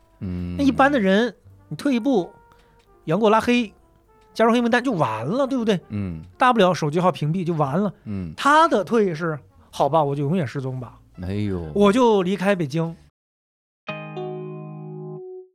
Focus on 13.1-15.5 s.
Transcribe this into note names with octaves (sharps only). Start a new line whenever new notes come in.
D#3 G#3 D#5
F#4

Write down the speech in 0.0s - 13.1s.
嗯，那一般的人，你退一步，杨过拉黑，加入黑名单就完了，对不对？嗯大不了手机号屏蔽就完了。嗯，他的退是，好吧，我就永远失踪吧，没有，我就离开北京，